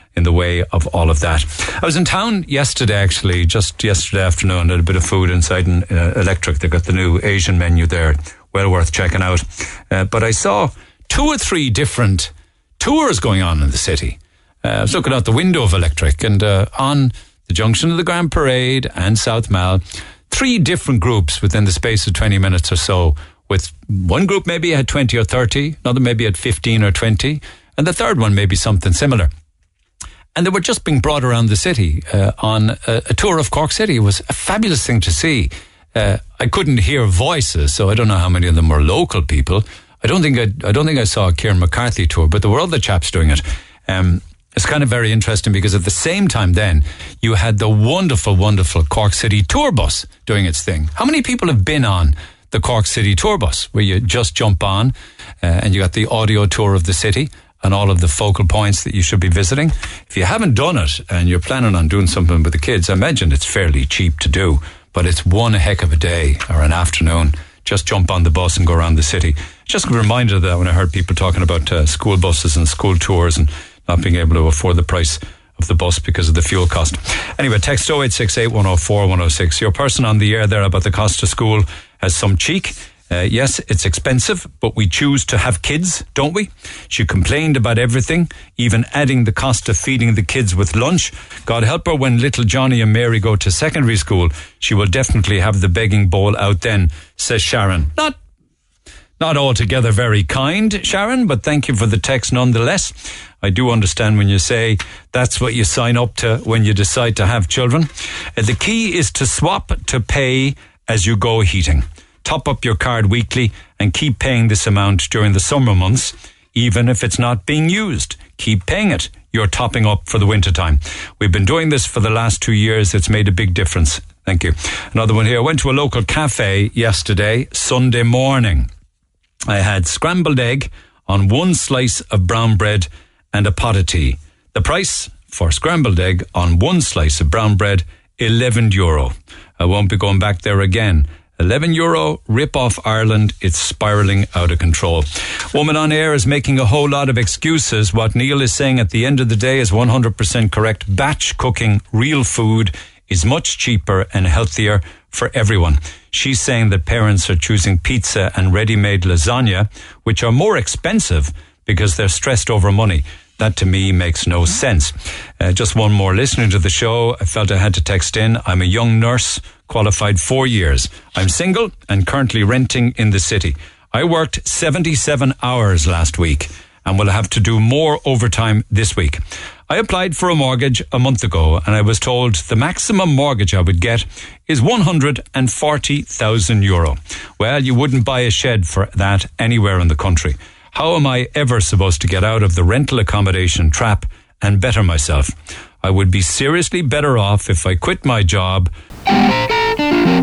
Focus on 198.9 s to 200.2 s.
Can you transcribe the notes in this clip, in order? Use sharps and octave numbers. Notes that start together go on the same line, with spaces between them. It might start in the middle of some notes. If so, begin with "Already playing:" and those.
G3 G#3 B3 G4 F#5 G5
C5 A#5
A4 A#5
D4
D4 F4
F3 C4 A#4